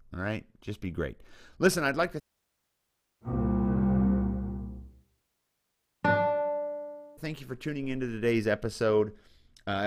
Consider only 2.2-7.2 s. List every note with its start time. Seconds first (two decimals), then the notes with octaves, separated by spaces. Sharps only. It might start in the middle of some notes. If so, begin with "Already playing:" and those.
3.24 C2 A#2
6.04 D4